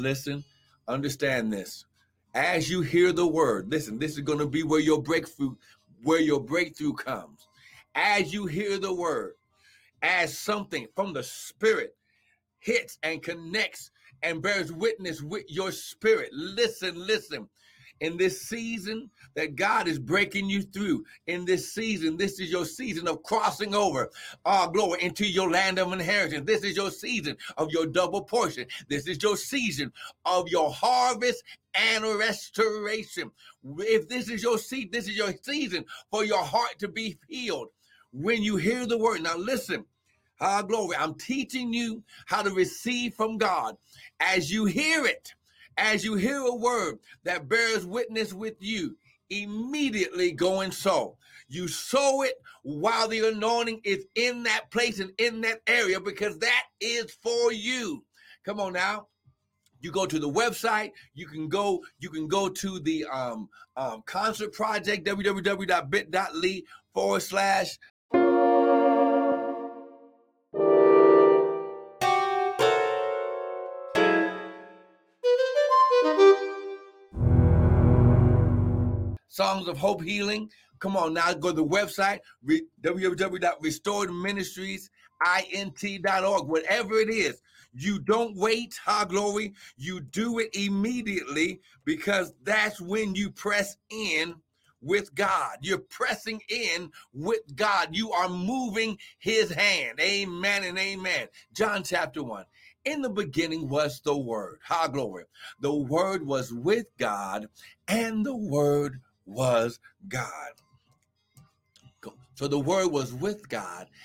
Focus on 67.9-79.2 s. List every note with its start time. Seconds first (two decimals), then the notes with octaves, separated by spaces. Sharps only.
68.14 A#3 C#4 F4
70.54 D2 E3 E4 G4 A#4 D5
72.01 F#4 G4
72.59 F#4 A4 A#4 C5 C#5 E5
73.95 F#3 G#3 E4 A4 F5
75.24 B4
75.37 C5
75.55 D5
75.70 C6
75.90 B4
76.03 D#4
76.16 G4
77.15 G1 E2 B2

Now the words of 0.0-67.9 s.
Listen, understand this. As you hear the word, listen, this is going to be where your breakthrough, where your breakthrough comes. As you hear the word, as something from the spirit hits and connects and bears witness with your spirit. Listen, listen in this season that God is breaking you through. In this season, this is your season of crossing over, our glory, into your land of inheritance. This is your season of your double portion. This is your season of your harvest and restoration. If this is your seed, this is your season for your heart to be healed. When you hear the word, now listen. Ah, glory. I'm teaching you how to receive from God as you hear it as you hear a word that bears witness with you, immediately go and sow. You sow it while the anointing is in that place and in that area because that is for you. Come on now. You go to the website. You can go. You can go to the um, um, concert project www.bit.ly forward slash